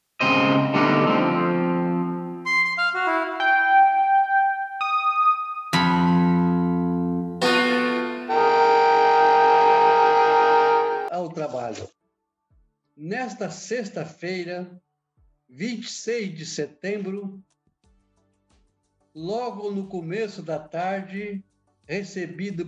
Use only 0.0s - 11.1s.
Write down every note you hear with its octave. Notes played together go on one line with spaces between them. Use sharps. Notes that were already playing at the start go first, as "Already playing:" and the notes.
C#2 C#3 C4 C5 D#5
D3 G3 A3 B3 D4 D#4
F3 C4
C6
C6
F5
F#4
E4
G5
D#6
F2 B5
A3 B3 F4 F#4
G#4 A#4 G5